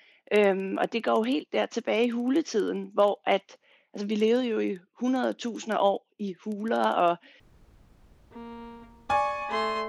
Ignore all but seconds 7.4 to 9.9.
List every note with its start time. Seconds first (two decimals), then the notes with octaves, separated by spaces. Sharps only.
8.32 A#3
9.10 D5 G#5 C#6
9.49 A3 C6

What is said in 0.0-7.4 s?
Øhm, og det går jo helt der tilbage i huletiden, hvor at, altså vi levede jo i 100.000 år i huler, og